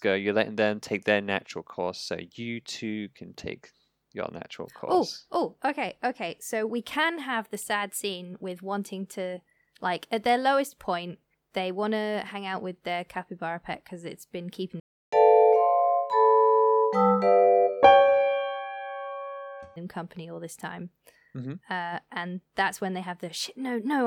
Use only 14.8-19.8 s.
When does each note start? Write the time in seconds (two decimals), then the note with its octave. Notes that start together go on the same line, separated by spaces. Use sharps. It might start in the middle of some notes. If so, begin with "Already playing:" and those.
15.12 A4 B4 D5 F5 G5 A5
15.53 C#5 F5 C6
16.10 A4 C#5 A5 B5
16.93 G3 B4 G5 A5 D#6 E6
17.22 G4 B4 D5 F5
17.83 C#5 G5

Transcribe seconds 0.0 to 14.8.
go. You're letting them take their natural course, so you too can take your natural course. oh, oh, okay, okay. So we can have the sad scene with wanting to, like, at their lowest point, they want to hang out with their capybara pet because it's been keeping